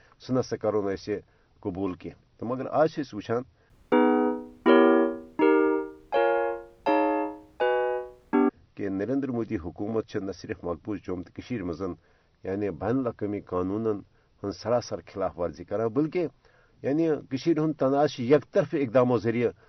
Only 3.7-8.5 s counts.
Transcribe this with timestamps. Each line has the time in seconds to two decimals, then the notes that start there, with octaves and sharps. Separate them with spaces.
3.92 B3 D#4 G#4 B4
4.66 B3 E4 G4 A#4 C#5
5.39 D#4 G4 A#4
6.12 F4 A#4 C#5 F5 G#5
6.86 D#4 G#4 C#5 F5 A5
7.60 F#4 B4 D#5 G#5
8.33 B3 D4 G4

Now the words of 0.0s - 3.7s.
سہ نسا کرو اسے قبول کی تو مگر آج وچان